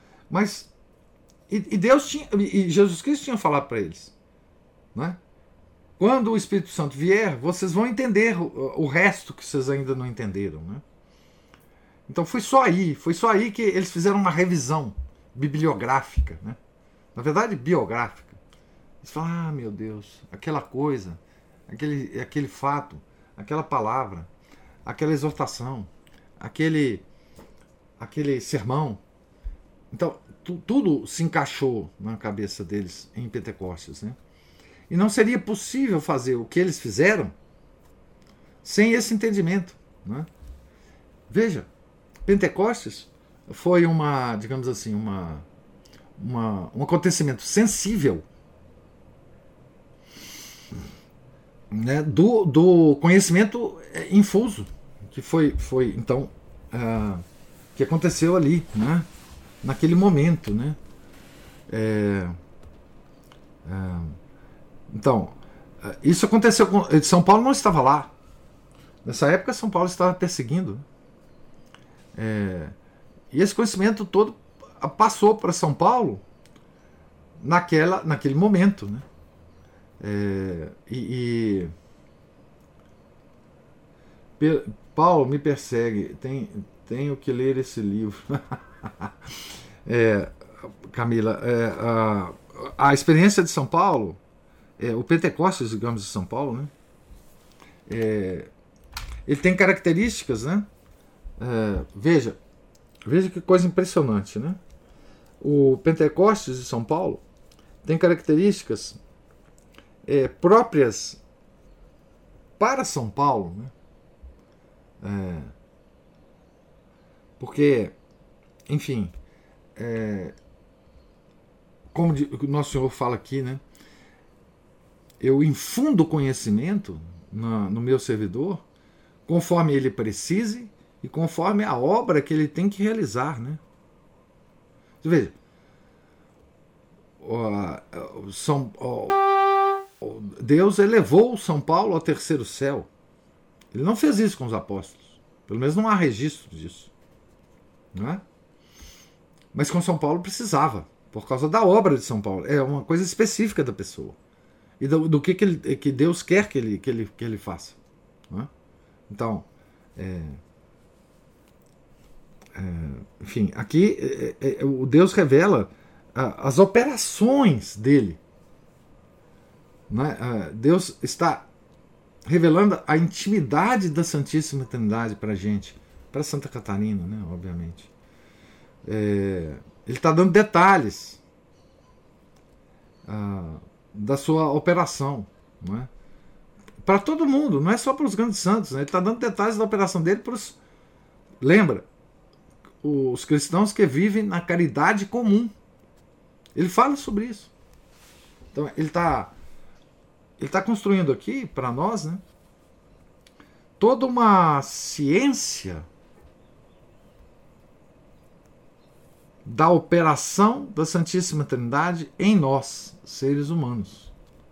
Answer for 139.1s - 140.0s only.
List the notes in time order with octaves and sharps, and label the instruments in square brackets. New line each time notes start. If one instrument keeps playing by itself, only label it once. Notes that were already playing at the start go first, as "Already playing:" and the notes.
Already playing: [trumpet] G4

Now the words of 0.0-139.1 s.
Mas. E, Deus tinha. E Jesus Cristo tinha falado para eles. Não é? Quando o Espírito Santo vier, vocês vão entender o, o resto que vocês ainda não entenderam. Né? Então foi só aí, foi só aí que eles fizeram uma revisão bibliográfica, né? Na verdade biográfica. Eles falaram, ah meu Deus, aquela coisa, aquele, aquele fato, aquela palavra, aquela exortação, aquele, aquele sermão. Então, tu, tudo se encaixou na cabeça deles em Pentecostes. Né? E não seria possível fazer o que eles fizeram sem esse entendimento. Né? Veja, Pentecostes foi uma, digamos assim, uma, uma, um acontecimento sensível né, do, do conhecimento é, infuso que foi, foi então uh, que aconteceu ali, né, naquele momento, né. É, então, eh, isso aconteceu com. Eh, São Paulo não estava lá. Nessa época, São Paulo estava perseguindo. É, e esse conhecimento todo passou para São Paulo naquela, naquele momento. Né? É, e, e Paulo me persegue, tem, tenho que ler esse livro. é, Camila, é, a, a experiência de São Paulo, é, o Pentecostes, digamos, de São Paulo, né? É, ele tem características, né? É, veja, veja que coisa impressionante, né? O Pentecostes de São Paulo tem características é, próprias para São Paulo, né? É, porque, enfim, é, como o nosso Senhor fala aqui, né? Eu infundo conhecimento na, no meu servidor conforme ele precise e conforme a obra que ele tem que realizar, né? Você veja, são,